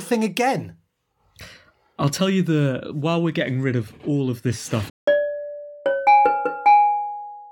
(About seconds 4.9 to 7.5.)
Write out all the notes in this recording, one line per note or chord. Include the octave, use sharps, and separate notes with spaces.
D5
C#5
G#5
B4
B4
G#5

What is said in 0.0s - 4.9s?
thing again. I'll tell you the while we're getting rid of all of this stuff